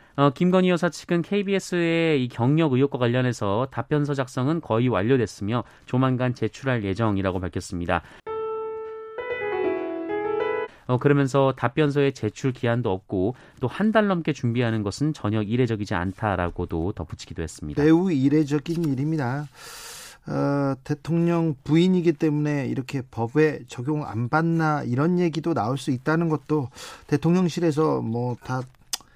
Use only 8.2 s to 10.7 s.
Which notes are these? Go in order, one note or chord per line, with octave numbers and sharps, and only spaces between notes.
A4
B4
B4
G#4
F#4
E4
G#4
A4
B4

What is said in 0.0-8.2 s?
어, 김건희 여사 측은 KBS의 이 경력 의혹과 관련해서 답변서 작성은 거의 완료됐으며 조만간 제출할 예정이라고 밝혔습니다.